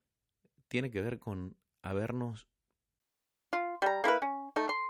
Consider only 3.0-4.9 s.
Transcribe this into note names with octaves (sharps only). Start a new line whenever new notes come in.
F4
G3 A#5
A#3 E4 A#4 B4
C#4
A3 D#4
C6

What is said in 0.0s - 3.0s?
tiene que ver con habernos